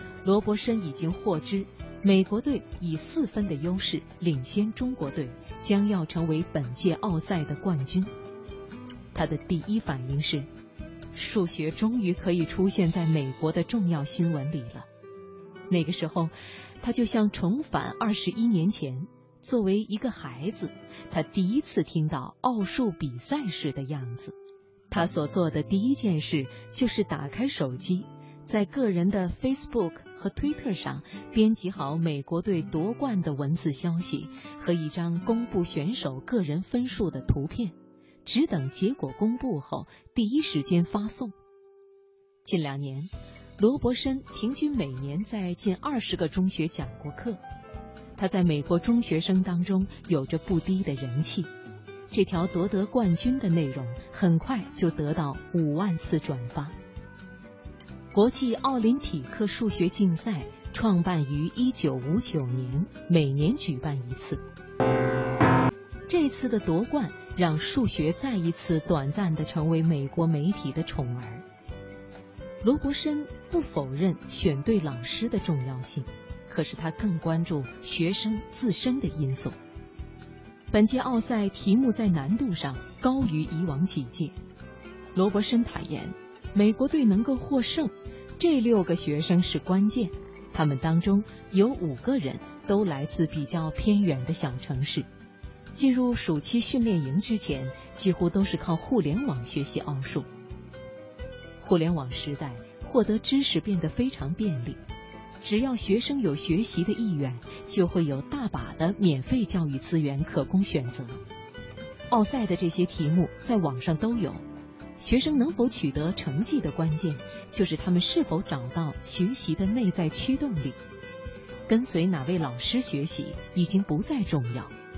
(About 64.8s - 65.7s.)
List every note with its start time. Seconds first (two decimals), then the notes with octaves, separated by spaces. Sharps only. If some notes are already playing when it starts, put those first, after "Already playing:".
Already playing: C2 B2 A3 C4 G4
65.41 E1 E2 C3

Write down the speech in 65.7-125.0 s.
这次的夺冠让数学再一次短暂的成为美国媒体的宠儿。罗伯森不否认选对老师的重要性，可是他更关注学生自身的因素。本届奥赛题目在难度上高于以往几届。罗伯森坦言，美国队能够获胜，这六个学生是关键。他们当中有五个人都来自比较偏远的小城市，进入暑期训练营之前，几乎都是靠互联网学习奥数。互联网时代，获得知识变得非常便利。只要学生有学习的意愿，就会有大把的免费教育资源可供选择。奥赛的这些题目在网上都有，学生能否取得成绩的关键，就是他们是否找到学习的内在驱动力。跟随哪位老师学习已经不再重要，